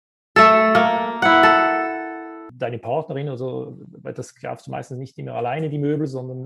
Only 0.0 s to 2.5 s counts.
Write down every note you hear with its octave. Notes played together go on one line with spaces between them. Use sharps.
A3 A4
A#3
E4 F#5
A4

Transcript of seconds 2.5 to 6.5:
deine Partnerin oder so, weil das kaufst du meistens nicht immer alleine die Möbel, sondern